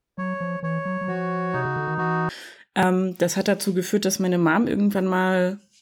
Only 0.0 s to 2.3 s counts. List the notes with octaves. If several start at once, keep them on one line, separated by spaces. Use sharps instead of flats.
F#3 C#5
F3
E3 C#5
F#3
F#3
F3 F#4
C3 D#4
C#3
D3
D#3
E3 F#4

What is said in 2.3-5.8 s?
Ähm, das hat dazu geführt, dass meine Mom irgendwann mal